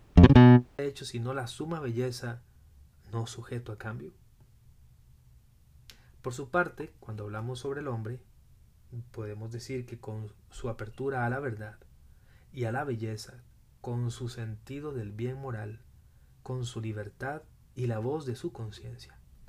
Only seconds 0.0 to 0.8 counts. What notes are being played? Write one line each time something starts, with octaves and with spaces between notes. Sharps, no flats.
F2
B2
C#3
B2